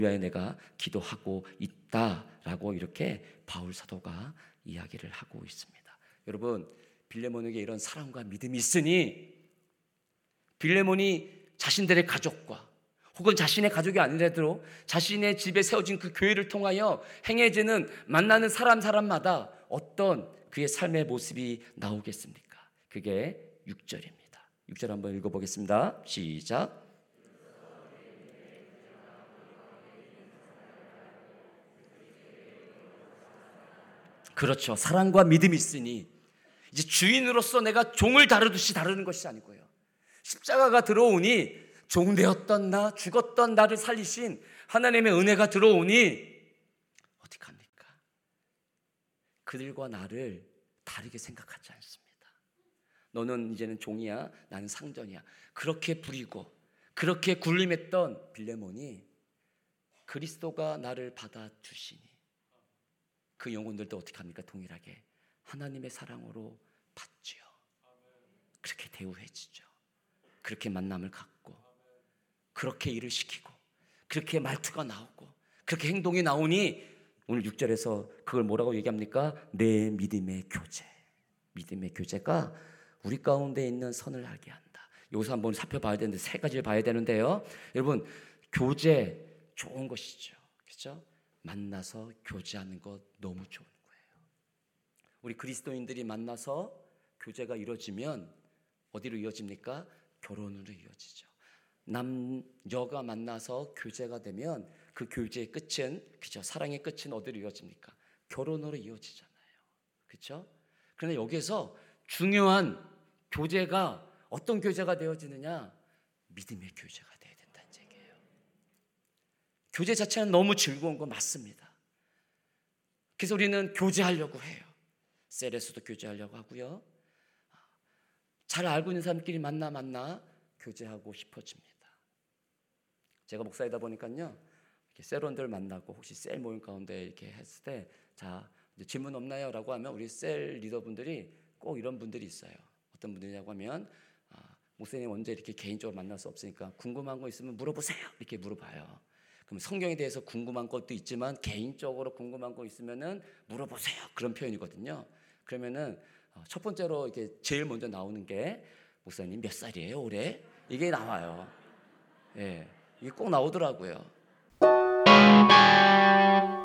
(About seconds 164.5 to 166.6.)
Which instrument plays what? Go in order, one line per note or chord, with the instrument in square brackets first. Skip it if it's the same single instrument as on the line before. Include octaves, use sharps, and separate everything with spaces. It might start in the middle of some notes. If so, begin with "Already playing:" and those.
[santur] F#4 D#5 A5
[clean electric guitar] G#3 B4 F5 [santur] C#5 B5
[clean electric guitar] G3 G#5 [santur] C#6 D6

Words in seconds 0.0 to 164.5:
위하여 내가 기도하고 있다라고 이렇게 바울 사도가 이야기를 하고 있습니다. 여러분 빌레몬에게 이런 사랑과 믿음이 있으니 빌레몬이 자신들의 가족과 혹은 자신의 가족이 아니라도 자신의 집에 세워진 그 교회를 통하여 행해지는 만나는 사람 사람마다 어떤 그의 삶의 모습이 나오겠습니까? 그게 6절입니다. 6절 한번 읽어보겠습니다. 시작. 그렇죠. 사랑과 믿음이 있으니 이제 주인으로서 내가 종을 다루듯이 다루는 것이 아니고요. 십자가가 들어오니 종 되었던 나, 죽었던 나를 살리신 하나님의 은혜가 들어오니 어떻게 합니까? 그들과 나를 다르게 생각하지 않습니다. 너는 이제는 종이야. 나는 상전이야. 그렇게 부리고 그렇게 굴림했던 빌레몬이 그리스도가 나를 받아주시니 그 영혼들도 어떻게 합니까? 동일하게 하나님의 사랑으로 받지요. 그렇게 대우해지죠. 그렇게 만남을 갖고 그렇게 일을 시키고 그렇게 말투가 나오고 그렇게 행동이 나오니 오늘 6절에서 그걸 뭐라고 얘기합니까? 내 믿음의 교제. 믿음의 교제가 우리 가운데 있는 선을 알게 한다. 여기서 한번 살펴봐야 되는데 세 가지를 봐야 되는데요. 여러분 교제 좋은 것이죠. 그렇죠? 만나서 교제하는 것 너무 좋은 거예요. 우리 그리스도인들이 만나서 교제가 이루어지면 어디로 이어집니까? 결혼으로 이어지죠. 남녀가 만나서 교제가 되면 그 교제의 끝은 그죠? 사랑의 끝은 어디로 이어집니까? 결혼으로 이어지잖아요. 그렇죠? 그런데 여기서 중요한 교제가 어떤 교제가 되어지느냐? 믿음의 교제가 되어야 된다는 얘기예요. 교제 자체는 너무 즐거운 거 맞습니다. 그래서 우리는 교제하려고 해요. 셀에서도 교제하려고 하고요. 잘 알고 있는 사람끼리 만나 만나 교제하고 싶어집니다. 제가 목사이다 보니까요. 이렇게 셀원들 만나고 혹시 셀 모임 가운데 이렇게 했을 때, 자, 질문 없나요? 라고 하면 우리 셀 리더분들이 꼭 이런 분들이 있어요. 어떤 분들이냐고 하면 아, 목사님 언제 이렇게 개인적으로 만날 수 없으니까 궁금한 거 있으면 물어보세요. 이렇게 물어봐요. 그럼 성경에 대해서 궁금한 것도 있지만 개인적으로 궁금한 거 있으면은 물어보세요. 그런 표현이거든요. 그러면은 어, 첫 번째로 이렇게 제일 먼저 나오는 게 목사님 몇 살이에요 올해? 이게 나와요. 예, 이게 꼭 나오더라고요.